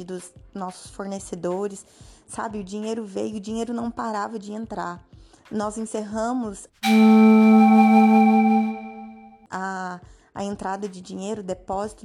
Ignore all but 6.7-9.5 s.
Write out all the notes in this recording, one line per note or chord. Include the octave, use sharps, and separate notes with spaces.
A3 G5